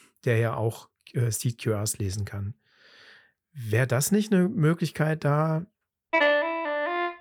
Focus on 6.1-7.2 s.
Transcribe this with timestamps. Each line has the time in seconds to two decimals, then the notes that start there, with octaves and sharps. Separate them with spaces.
6.13 E4
6.21 D4
6.42 E4
6.65 D4
6.87 F4